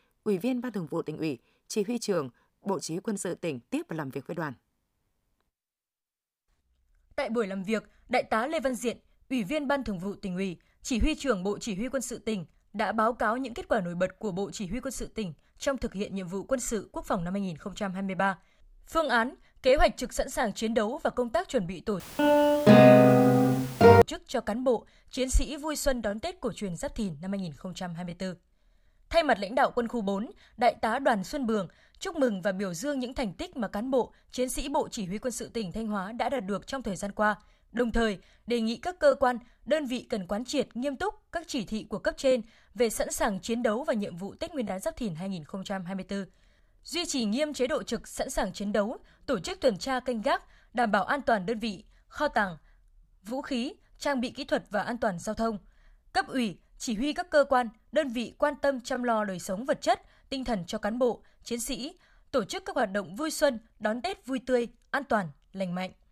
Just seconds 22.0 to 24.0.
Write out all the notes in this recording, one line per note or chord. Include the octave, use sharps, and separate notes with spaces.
D4
C3 G#3 B3
G2 G3 A#4 F5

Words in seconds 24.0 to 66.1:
chức cho cán bộ, chiến sĩ vui xuân đón Tết cổ truyền Giáp Thìn năm 2024. Thay mặt lãnh đạo quân khu 4, Đại tá Đoàn Xuân Bường chúc mừng và biểu dương những thành tích mà cán bộ, chiến sĩ Bộ Chỉ huy quân sự tỉnh Thanh Hóa đã đạt được trong thời gian qua, đồng thời đề nghị các cơ quan, đơn vị cần quán triệt nghiêm túc các chỉ thị của cấp trên về sẵn sàng chiến đấu và nhiệm vụ Tết Nguyên đán Giáp Thìn 2024. Duy trì nghiêm chế độ trực sẵn sàng chiến đấu, tổ chức tuần tra canh gác, đảm bảo an toàn đơn vị, kho tàng, vũ khí, trang bị kỹ thuật và an toàn giao thông. Cấp ủy, chỉ huy các cơ quan, đơn vị quan tâm chăm lo đời sống vật chất, tinh thần cho cán bộ, chiến sĩ, tổ chức các hoạt động vui xuân, đón Tết vui tươi, an toàn, lành mạnh,